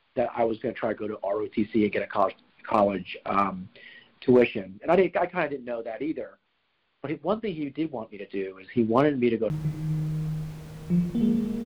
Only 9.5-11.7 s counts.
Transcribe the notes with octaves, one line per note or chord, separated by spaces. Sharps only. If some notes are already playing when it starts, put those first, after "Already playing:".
Already playing: D#3
D#3
F3
A#3
G#3